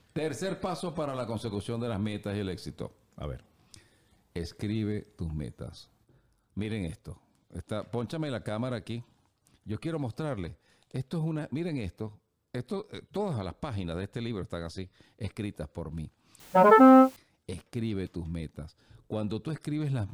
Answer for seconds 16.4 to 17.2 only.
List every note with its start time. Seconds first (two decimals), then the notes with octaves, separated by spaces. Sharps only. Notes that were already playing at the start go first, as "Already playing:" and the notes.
16.55 F#3
16.63 G#3
16.71 A4
16.78 C4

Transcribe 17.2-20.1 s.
Escribe tus metas. Cuando tú escribes las